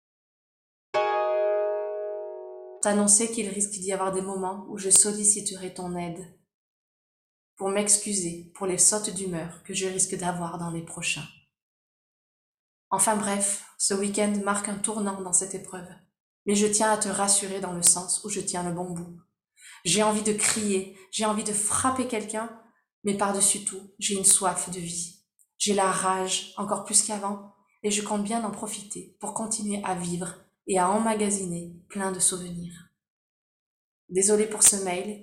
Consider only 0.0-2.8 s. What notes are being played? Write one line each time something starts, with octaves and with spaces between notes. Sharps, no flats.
F#4 G#4 A#4 D#5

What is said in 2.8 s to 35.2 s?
t'annoncer qu'il risque d'y avoir des moments où je solliciterai ton aide, pour m'excuser pour les sautes d'humeur que je risque d'avoir dans les prochains. Enfin bref, ce week-end marque un tournant dans cette épreuve, mais je tiens à te rassurer dans le sens où je tiens le bon bout. J'ai envie de crier, j'ai envie de frapper quelqu'un, mais par-dessus tout, j'ai une soif de vie. J'ai la rage, encore plus qu'avant, et je compte bien en profiter pour continuer à vivre et à emmagasiner plein de souvenirs. Désolé pour ce mail